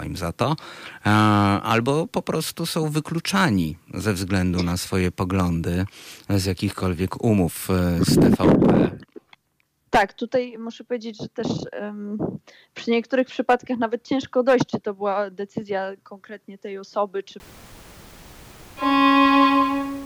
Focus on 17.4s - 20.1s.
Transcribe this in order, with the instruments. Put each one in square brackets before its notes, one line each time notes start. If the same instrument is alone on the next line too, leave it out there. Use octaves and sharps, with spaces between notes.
[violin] C#4 [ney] C6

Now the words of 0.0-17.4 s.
im za to, e, albo po prostu są wykluczani ze względu na swoje poglądy z jakichkolwiek umów e, z TVP. Tak, tutaj muszę powiedzieć, że też um, przy niektórych przypadkach nawet ciężko dojść, czy to była decyzja konkretnie tej osoby, czy